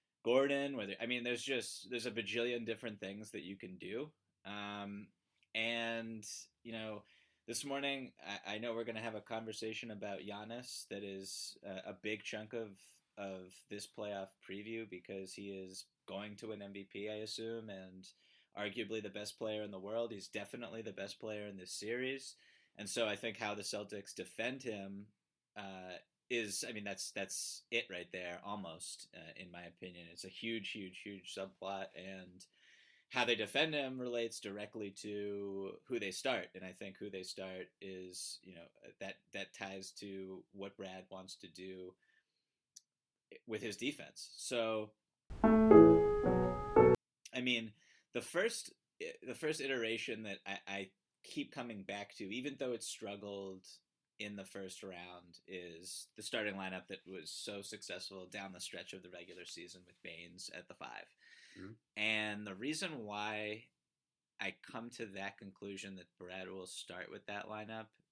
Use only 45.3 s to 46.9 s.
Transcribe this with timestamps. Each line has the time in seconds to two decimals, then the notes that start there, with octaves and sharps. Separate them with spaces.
45.44 A3
45.70 A2 E3 G#4
46.24 B2 F#3
46.76 B2 F#3 A4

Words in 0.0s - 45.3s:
Gordon, whether I mean, there's just there's a bajillion different things that you can do. Um, and you know, this morning I, I know we're going to have a conversation about Giannis that is a, a big chunk of of this playoff preview because he is going to an MVP, I assume, and arguably the best player in the world. He's definitely the best player in this series, and so I think how the Celtics defend him uh, is, I mean, that's that's it right there, almost uh, in my opinion. It's a huge, huge, huge subplot, and how they defend him relates directly to who they start, and I think who they start is, you know, that that ties to what Brad wants to do with his defense. So,